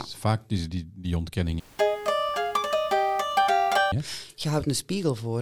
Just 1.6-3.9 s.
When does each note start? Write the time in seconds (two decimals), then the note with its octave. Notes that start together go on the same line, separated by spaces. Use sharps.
1.79 G#4 D#5
2.06 D5 D#5
2.36 G#4 F5
2.55 D6
2.64 D5
2.73 D#5
2.91 G4 D#5
3.19 D5
3.37 G5
3.48 G4 F5
3.72 F5
3.75 D5 G5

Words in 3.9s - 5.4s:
Hè? Je houdt een spiegel voor.